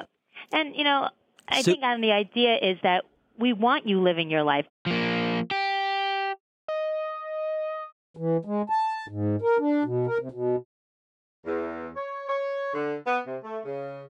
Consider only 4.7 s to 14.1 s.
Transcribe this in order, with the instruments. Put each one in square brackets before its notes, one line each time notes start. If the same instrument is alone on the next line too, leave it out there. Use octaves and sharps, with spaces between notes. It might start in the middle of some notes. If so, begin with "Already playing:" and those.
[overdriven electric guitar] F3 A#3
G4
[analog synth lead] D#5
[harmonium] E3
G#3
A5
G#2
A#4
D4
B2
A#4
C3
B2
[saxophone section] E2
C#5
C#5
D3
B3
C3
A3
C#3